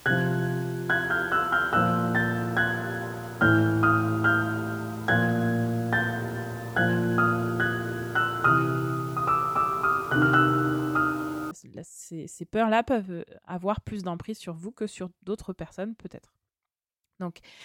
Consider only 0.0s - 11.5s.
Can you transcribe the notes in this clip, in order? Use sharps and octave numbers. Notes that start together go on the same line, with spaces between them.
C3 F3 F#6 G#6
F#6 G#6
F6 G6
E6 F#6
F6 G6
A#2 F3 E6 F#6
G6 A6
F#6 G#6
A2 E3 F6 G6
D#6 F6
F6 G6
A#2 F3 F#6 G#6
G6 A6
A#2 F3 F#6 G#6
D#6 F6
F#6 G#6
E6 F#6
C3 E3 D#6 F6
D#6
D6 E6
D6 E6
D#6 F6
C3 D#3 F#6
F6
E6 F#6
D#6 F6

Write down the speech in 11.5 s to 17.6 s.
ces, ces peurs-là peuvent avoir plus d'emprise sur vous que sur d'autres personnes peut-être. Donc